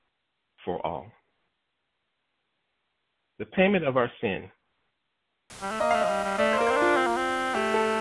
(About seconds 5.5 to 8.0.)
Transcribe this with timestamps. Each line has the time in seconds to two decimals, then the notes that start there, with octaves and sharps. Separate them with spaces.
5.62 G3
5.71 A3
5.80 A#3 D#5
5.91 A3 F5
6.01 F3 D#5
6.10 G3
6.24 G3
6.38 A3 D5
6.53 C5
6.58 A#3 A#4
6.67 C4 C5
6.77 D4
6.82 F4
6.97 C4
7.06 A#3
7.17 C4
7.54 A3 G4
7.74 A4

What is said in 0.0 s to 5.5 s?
for all. The payment of our sin